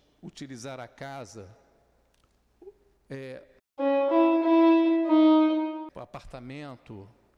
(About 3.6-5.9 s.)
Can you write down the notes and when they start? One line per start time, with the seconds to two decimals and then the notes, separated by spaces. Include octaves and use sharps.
3.79 C#4
4.10 E4
4.43 E4
5.06 D#4